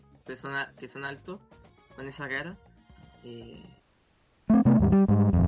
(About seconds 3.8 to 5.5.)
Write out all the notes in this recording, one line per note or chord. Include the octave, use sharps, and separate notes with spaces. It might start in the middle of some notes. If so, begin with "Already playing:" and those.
A3 C4
C3 A3 B3
D#2 G#2 G3
G3
G#2 G3
D#1 F2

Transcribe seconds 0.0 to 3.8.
que son, que son altos, con esa cara. Eh,